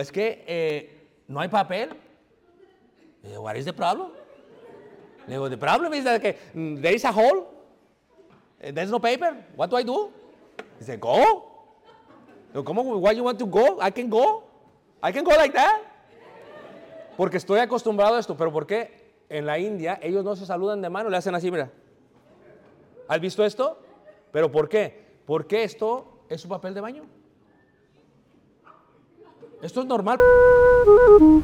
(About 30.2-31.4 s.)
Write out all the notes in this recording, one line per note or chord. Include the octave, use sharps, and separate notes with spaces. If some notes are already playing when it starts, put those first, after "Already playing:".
Already playing: B4
G#4
B4
G#4
D#4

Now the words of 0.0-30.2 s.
es que eh, no hay papel. Le digo, what is the problem? Digo, the problem is that que, mm, there is a hole. Eh, There's no paper. What do I do? Dice, go. Digo, ¿cómo? Why you want to go? I can go. I can go like that. Porque estoy acostumbrado a esto. Pero ¿por qué? En la India ellos no se saludan de mano, le hacen así, mira. ¿Has visto esto? ¿Pero por qué? Porque esto es su papel de baño. Esto es normal